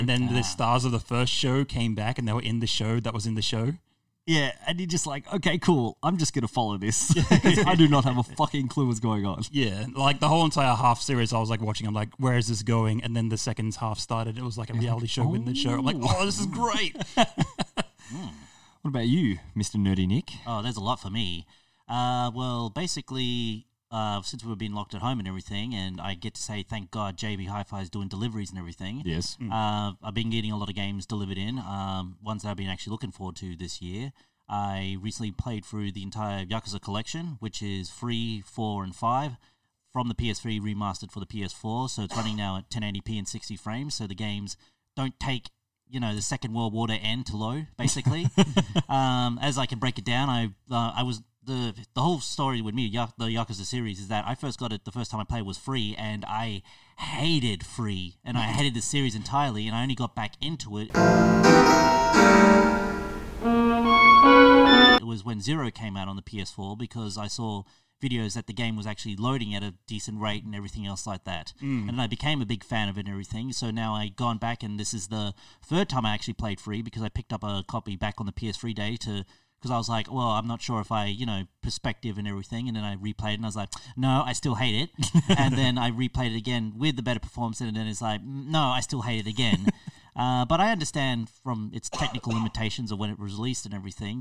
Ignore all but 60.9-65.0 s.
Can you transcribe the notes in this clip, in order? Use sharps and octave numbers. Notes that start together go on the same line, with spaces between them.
A1 F3
D#3 E3 B3 C4 D#4 G4
A#4 E5
G3 A3 A#3 C#4 D#4 E4
A#3
C#6
C#4 B4
B3 A6